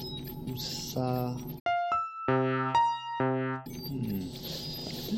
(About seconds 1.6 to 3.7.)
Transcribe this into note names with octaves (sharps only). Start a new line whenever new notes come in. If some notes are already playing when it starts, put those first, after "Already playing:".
F5
E6
C3
A#5
C3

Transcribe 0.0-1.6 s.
Où ça?